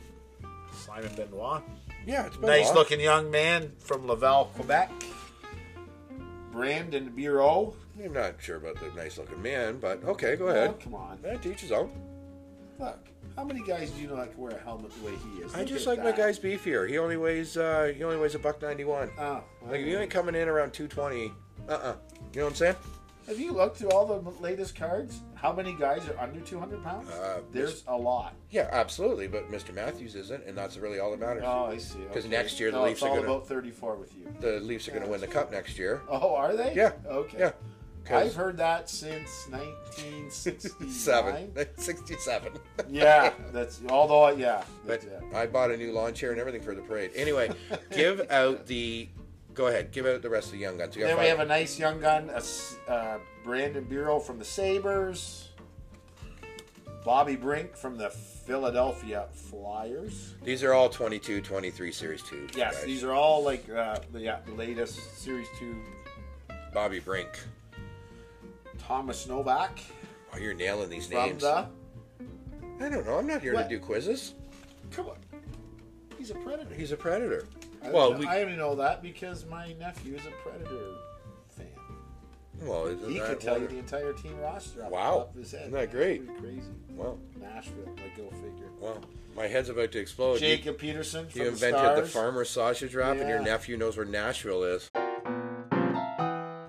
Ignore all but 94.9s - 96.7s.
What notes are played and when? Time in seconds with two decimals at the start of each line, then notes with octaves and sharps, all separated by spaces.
94.95 F4 F#4 A#4 D5 F5 G5
95.25 A#2 B3
95.71 A#2 C#3 F3 G3 B3 C4
95.94 E5 F5 A5 A#5
96.18 E3 F#5 G5 D#6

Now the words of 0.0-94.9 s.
Simon Benoit. Yeah, it's been Nice looking young man from Laval, Quebec. Brandon Biro. I'm not sure about the nice looking man, but okay, go Oh, ahead. come on. That teaches his own. Look, how many guys do you know that can wear a helmet the way he is? I just like my guy's beefier. He only weighs uh he only weighs a buck ninety one. Oh, Like if you ain't coming in around two twenty, uh uh You know what I'm saying? Have you looked through all the latest cards? How many guys are under 200 pounds? Uh, There's a lot. Yeah, absolutely. But Mr. Matthews isn't, and that's really all that matters. Oh, I see. 'Cause Okay. next year the no, Leafs it's are all gonna- about 34 with you. The Leafs are going to win the cup next year. Oh, are they? Yeah. Okay. Yeah. I've heard that since 1967. 67. Yeah, that's although yeah, But that's it. I bought a new lawn chair and everything for the parade. Anyway, give out the. Go ahead. Give out the rest of the young guns. You got Then we five. have a nice young gun, a uh, Brandon Biro from the Sabres, Bobby Brink from the Philadelphia Flyers. These are all 22, 23 Series 2. Yes, guys. these are all like uh, the yeah, latest Series Two. Bobby Brink. Thomas Novak Oh, you're nailing these names. the. I don't know. I'm not here What? to do quizzes. Come on, he's a predator. He's a predator. I well, only- we, I only know that because my nephew is a predator fan. well, He could tell you the entire team roster. Off Wow. his head. Isn't that great? Crazy. Well, Nashville, like go figure. well, my head's about to explode. Jacob Peterson from You, the invented Stars. the farmer sausage wrap, and your nephew knows where Nashville is.